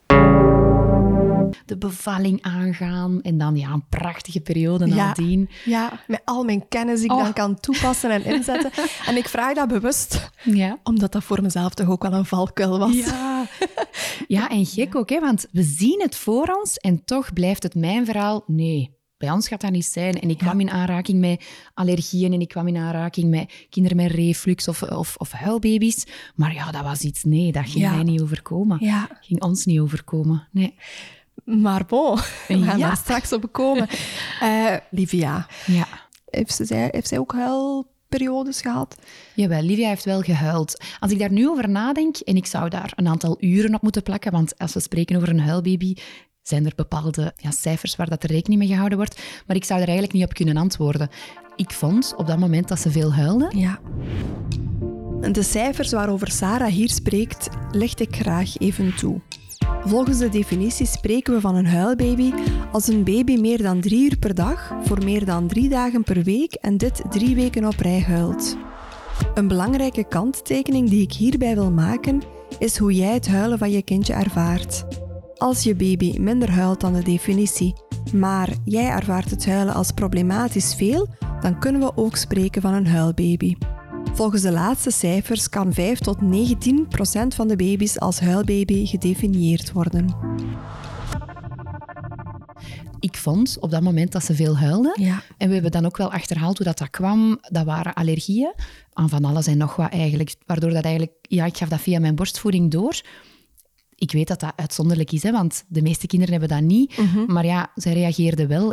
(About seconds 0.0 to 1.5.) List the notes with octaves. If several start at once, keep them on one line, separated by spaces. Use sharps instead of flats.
A1 C#3 G3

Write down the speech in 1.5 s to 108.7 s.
de bevalling aangaan en dan ja, een prachtige periode Ja. nadien. Ja, met al mijn kennis die ik Oh. dan kan toepassen en inzetten. en ik vraag dat bewust, Ja. omdat dat voor mezelf toch ook wel een valkuil was. Ja. ja, en gek ook, hè, want we zien het voor ons en toch blijft het mijn verhaal, nee, bij ons gaat dat niet zijn. En ik kwam in aanraking met allergieën en ik kwam in aanraking met kinderen met reflux of, of, of huilbaby's. Maar ja, dat was iets, nee, dat ging Ja. mij niet overkomen. Ja. Ging ons niet overkomen, nee. Maar bon, we gaan Ja. daar straks op komen. Eh, Livia, Ja. heeft zij, heeft zij ook huilperiodes gehad? Jawel, Livia heeft wel gehuild. Als ik daar nu over nadenk, en ik zou daar een aantal uren op moeten plakken, want als we spreken over een huilbaby, zijn er bepaalde ja, cijfers waar dat er rekening mee gehouden wordt. Maar ik zou er eigenlijk niet op kunnen antwoorden. Ik vond op dat moment dat ze veel huilde. Ja. De cijfers waarover Sarah hier spreekt, licht ik graag even toe. Volgens de definitie spreken we van een huilbaby als een baby meer dan drie uur per dag voor meer dan drie dagen per week en dit drie weken op rij huilt. Een belangrijke kanttekening die ik hierbij wil maken is hoe jij het huilen van je kindje ervaart. Als je baby minder huilt dan de definitie, maar jij ervaart het huilen als problematisch veel, dan kunnen we ook spreken van een huilbaby. Volgens de laatste cijfers kan 5 tot 19 procent van de baby's als huilbaby gedefinieerd worden. Ik vond op dat moment dat ze veel huilden. Ja. En we hebben dan ook wel achterhaald hoe dat, dat kwam. Dat waren allergieën aan van alles en nog wat eigenlijk. Waardoor dat eigenlijk... Ja, ik gaf dat via mijn borstvoeding door. Ik weet dat dat uitzonderlijk is, hè, want de meeste kinderen hebben dat niet. Maar ja, zij reageerden wel.